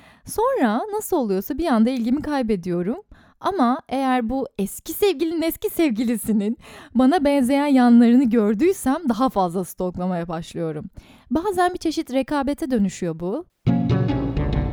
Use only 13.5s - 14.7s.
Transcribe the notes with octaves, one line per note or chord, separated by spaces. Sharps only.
B2 F3 A#3 C#4
A#2 C#3 E3 F#3
A1 C3 C#4 D4
G1 C#2 D3
F#1 B1 D3